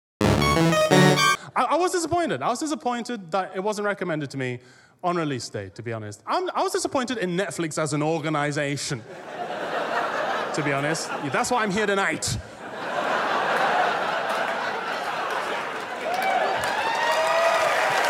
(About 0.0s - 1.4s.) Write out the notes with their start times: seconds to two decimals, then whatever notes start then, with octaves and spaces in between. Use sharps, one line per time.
0.21 D2 G#2
0.38 D2 C#6
0.56 E3
0.72 D#5
0.91 D3 F#3 A#6
1.17 C#6 D6 G6